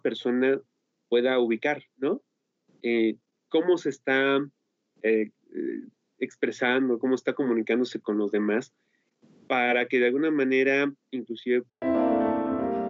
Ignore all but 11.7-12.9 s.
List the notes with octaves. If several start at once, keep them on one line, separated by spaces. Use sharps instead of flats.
C4 E4
A#3 D4
A3
A3
A3 C4
G3 A#3